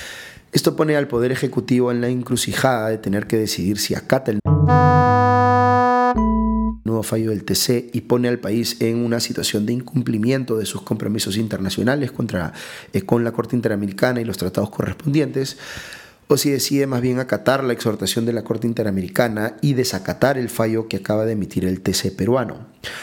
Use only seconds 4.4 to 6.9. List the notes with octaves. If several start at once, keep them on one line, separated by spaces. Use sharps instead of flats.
F#2 D3 D#3
B3
G#2
A1 A3 B5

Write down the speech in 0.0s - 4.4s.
Esto pone al Poder Ejecutivo en la encrucijada de tener que decidir si acata el